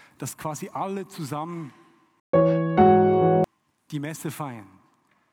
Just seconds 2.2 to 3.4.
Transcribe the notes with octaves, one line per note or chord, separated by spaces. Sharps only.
E3 C#5
G#2 F#4 F#5
E3